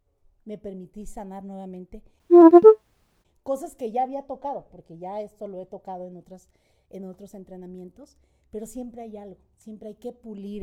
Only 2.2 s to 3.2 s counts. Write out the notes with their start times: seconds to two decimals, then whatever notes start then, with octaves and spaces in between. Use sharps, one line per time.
2.31 F4
2.42 E4
2.52 F4
2.64 A4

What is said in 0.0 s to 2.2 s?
Me permití sanar nuevamente